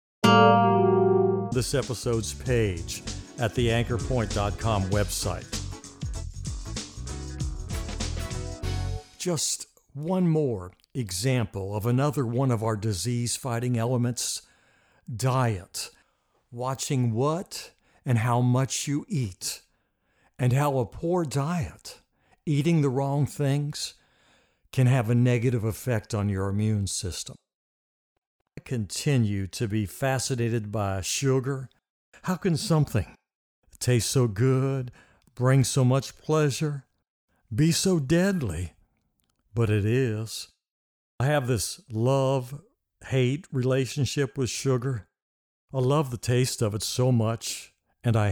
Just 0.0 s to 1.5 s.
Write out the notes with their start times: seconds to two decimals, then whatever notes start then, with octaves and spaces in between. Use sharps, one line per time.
0.24 A2 G3 A#3 A4 D5
0.65 F3 F#4 G4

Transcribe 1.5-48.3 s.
this episode's page at the anchorpoint.com website. Just one more example of another one of our disease fighting elements diet. Watching what and how much you eat, and how a poor diet, eating the wrong things, can have a negative effect on your immune system. I continue to be fascinated by sugar. How can something taste so good, bring so much pleasure, be so deadly? But it is. I have this love hate relationship with sugar. I love the taste of it so much, and I